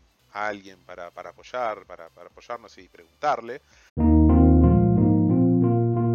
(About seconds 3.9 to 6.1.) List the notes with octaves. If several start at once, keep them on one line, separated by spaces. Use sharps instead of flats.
D#2 D#3 A#3 D#4
D#2 D#3 C4 F4
C2 A#2 F3 G#3 F4
G#2 F3 A#3 D#4
A#2 F3 C4 F4
A#2 A#3 F4
A#2 A#3 F4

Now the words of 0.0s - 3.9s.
alguien para, para apoyar, para, para, apoyarnos y preguntarle,